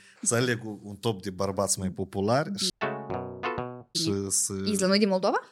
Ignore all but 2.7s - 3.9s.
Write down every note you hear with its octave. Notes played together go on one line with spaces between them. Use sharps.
C#3 G#3 A3 F#4 E5 A5
F#2 B2
B3 F4 F#4 A4 B4
B2